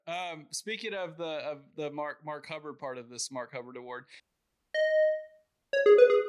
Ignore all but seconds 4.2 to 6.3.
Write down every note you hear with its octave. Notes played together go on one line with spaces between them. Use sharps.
D#5
C#5
G#4
B4
G#4